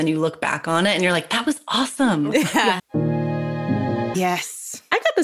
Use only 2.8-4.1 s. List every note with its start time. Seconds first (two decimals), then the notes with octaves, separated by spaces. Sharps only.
2.94 A#2 D#3 G#4 C5 D#5 G#5
3.68 G#2 C3
3.87 A#2